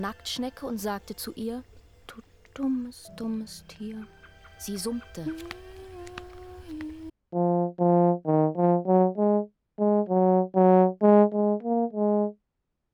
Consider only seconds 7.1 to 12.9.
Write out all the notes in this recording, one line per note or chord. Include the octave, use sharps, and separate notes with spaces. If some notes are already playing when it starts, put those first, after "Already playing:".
F3
F3
D#3
F3
F#3
G#3
G#3
F#3
F#3
G#3
G#3
A#3
G#3